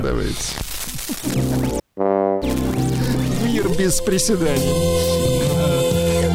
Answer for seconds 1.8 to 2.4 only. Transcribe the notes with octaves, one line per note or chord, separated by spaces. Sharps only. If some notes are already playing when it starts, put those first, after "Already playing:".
G2